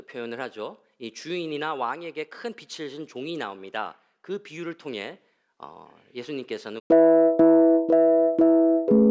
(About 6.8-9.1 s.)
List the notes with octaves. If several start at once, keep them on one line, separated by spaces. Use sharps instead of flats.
E4 B4 E5
E4 B4 E5
E4 B4 E5
E4 B4 E5
A3 C#4 G#4 B4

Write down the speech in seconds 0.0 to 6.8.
표현을 하죠. 이 주인이나 왕에게 큰 빛을 준 종이 나옵니다. 그 비유를 통해 어, 예수님께서는